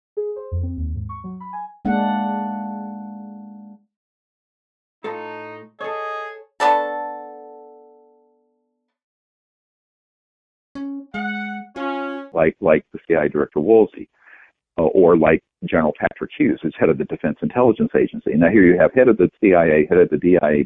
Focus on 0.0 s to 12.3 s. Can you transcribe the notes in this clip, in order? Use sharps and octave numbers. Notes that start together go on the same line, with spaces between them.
G#4
C5
F2
C4
D#2
G#2
C#6
F#3
B5
G#5
G#3 A#3 D4 F#5
A2 D#4 F4 A4
G#4 A4 C#5 D#5
A3 B3 D4 A4
C#4
G#3 F#5
C#4 F4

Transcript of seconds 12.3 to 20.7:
Like like the CIA director Woolsey, uh, or like General Patrick Hughes, who's head of the Defense Intelligence Agency. Now here you have head of the CIA, head of the DIA,